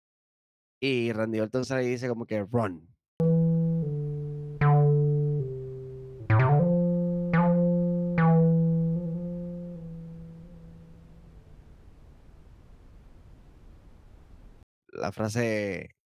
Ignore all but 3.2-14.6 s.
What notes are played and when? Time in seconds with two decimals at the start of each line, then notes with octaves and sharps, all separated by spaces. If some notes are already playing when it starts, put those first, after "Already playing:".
Already playing: E3
3.82 D3
4.61 D3
5.40 C3
6.20 A2
6.30 A2
6.39 C3
6.49 D3
6.59 F3
7.33 E3
7.38 F3
8.18 E3
8.96 F3
9.06 E3
9.14 F3
9.76 E3
10.44 F3
10.54 E3
11.33 D3
12.13 C3
12.92 E3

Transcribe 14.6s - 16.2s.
La frase